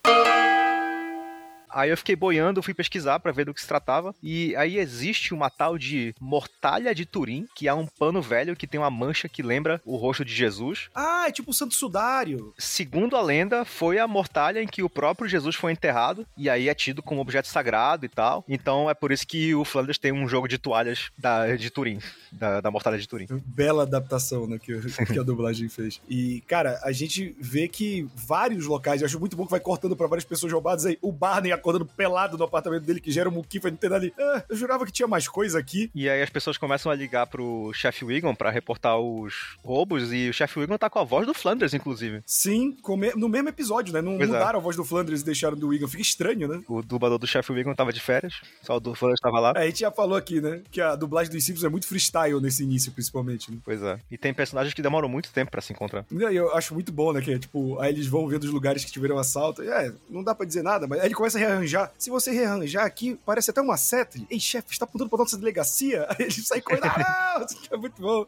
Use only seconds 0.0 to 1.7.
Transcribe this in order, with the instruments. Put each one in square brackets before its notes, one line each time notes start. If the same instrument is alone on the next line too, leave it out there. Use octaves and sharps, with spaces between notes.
[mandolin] A#3 D#5
E4 G5